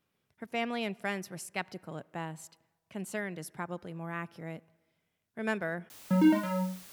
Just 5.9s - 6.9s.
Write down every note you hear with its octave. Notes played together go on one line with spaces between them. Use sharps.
F#3
D#4
G#3
F#3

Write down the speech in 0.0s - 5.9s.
Her family and friends were skeptical at best. Concerned is probably more accurate. Remember,